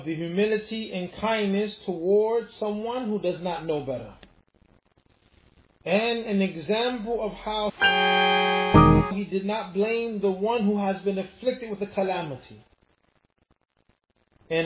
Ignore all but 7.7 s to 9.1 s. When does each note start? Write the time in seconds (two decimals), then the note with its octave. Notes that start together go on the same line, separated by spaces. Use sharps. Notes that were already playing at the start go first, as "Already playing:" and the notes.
7.82 F#3 G#4 G5 G6 F7
8.74 E1 D#3 G#3 A#5 D6 D#6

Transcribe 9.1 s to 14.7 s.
he did not blame the one who has been afflicted with a calamity, and